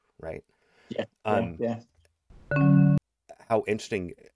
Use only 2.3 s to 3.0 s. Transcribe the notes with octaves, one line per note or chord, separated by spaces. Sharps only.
D3 F#3 C#4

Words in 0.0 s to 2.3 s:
right? Yeah. Um, yeah.